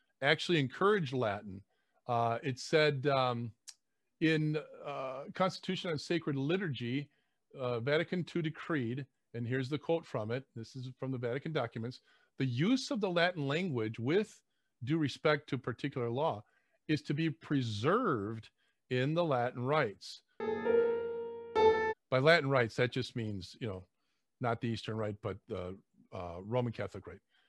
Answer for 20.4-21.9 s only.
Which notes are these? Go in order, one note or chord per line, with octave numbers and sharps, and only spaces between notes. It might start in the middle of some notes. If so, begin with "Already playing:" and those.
Already playing: G#4 A4
A#4
A4